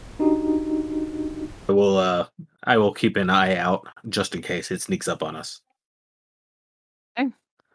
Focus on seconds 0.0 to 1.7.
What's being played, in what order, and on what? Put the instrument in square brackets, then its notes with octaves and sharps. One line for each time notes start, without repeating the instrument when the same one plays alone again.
[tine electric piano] D4 D#4 F#4 G4